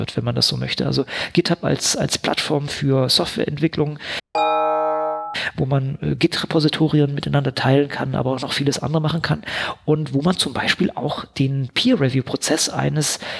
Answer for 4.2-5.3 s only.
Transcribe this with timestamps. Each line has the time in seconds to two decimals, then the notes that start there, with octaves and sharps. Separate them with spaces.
4.35 D#3 G#5 E6